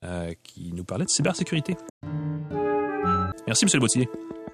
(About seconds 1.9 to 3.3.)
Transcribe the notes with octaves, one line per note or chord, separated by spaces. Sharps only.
D3 D#3
D4 G#4 D5
G4
F#2 E6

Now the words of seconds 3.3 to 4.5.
Merci, Monsieur Le Boutillier.